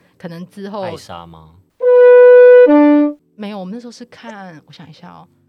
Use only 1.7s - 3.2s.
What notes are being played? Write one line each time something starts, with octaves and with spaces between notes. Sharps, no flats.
B4
D4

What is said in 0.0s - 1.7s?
可能之后艾莎吗？